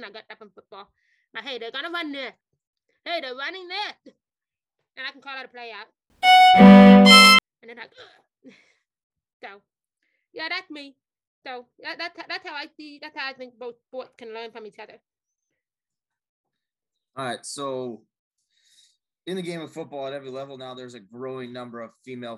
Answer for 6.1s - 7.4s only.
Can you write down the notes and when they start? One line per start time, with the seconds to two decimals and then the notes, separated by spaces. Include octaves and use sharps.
6.24 F#5
6.55 G3 B3
7.06 C6 E6